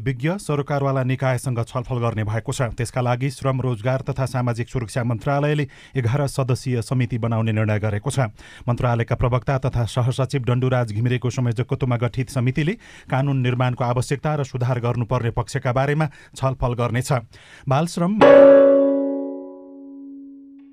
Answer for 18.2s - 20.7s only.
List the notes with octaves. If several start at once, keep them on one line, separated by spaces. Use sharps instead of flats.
C#4 F#4 A4 B4 C#5 D5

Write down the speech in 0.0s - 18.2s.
विज्ञ सरकारवाला निकायसँग छलफल गर्ने भएको छ। त्यसका लागि श्रम रोजगार तथा सामाजिक सुरक्षा मन्त्रालयले एघार सदस्यीय समिति बनाउने निर्णय गरेको छ। मन्त्रालयका प्रवक्ता तथा सहसचिव डण्डुराज घिमिरेको संयोजकत्वमा गठित समितिले कानून निर्माणको आवश्यकता र सुधार गर्नुपर्ने पक्षका बारेमा छलफल गर्नेछ। बालश्रम